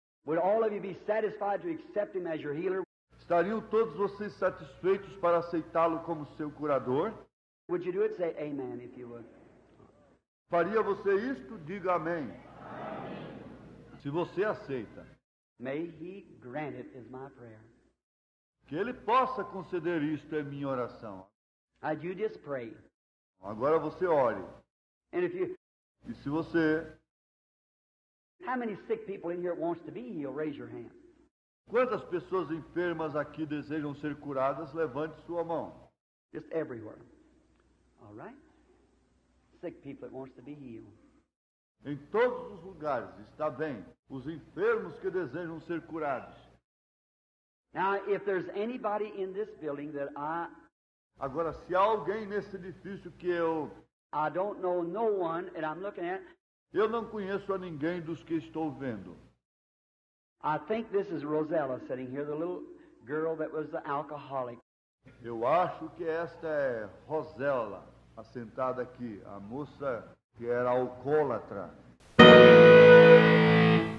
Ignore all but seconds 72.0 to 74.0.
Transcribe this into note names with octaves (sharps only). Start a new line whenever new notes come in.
E3 F#3 A3 A#3 A#4 B4 D#5